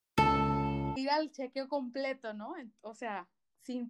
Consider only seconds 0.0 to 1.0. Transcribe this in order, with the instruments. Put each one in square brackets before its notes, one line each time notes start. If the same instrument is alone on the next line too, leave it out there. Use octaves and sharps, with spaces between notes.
[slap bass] C#2 [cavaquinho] A4